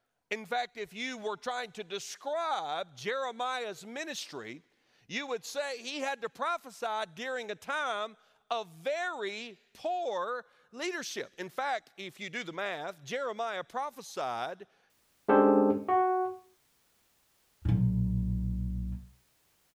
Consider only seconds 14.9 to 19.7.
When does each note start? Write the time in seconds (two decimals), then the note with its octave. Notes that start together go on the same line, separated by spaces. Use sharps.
15.29 G#3 C#4 D4 G4 A4 C5
15.89 F#4
17.65 B1 A#2